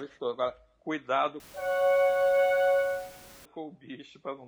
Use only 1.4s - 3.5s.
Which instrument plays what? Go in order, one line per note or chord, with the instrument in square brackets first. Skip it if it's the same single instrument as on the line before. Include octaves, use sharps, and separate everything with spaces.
[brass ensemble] C#5 F#5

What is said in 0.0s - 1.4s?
vez. Agora, cuidado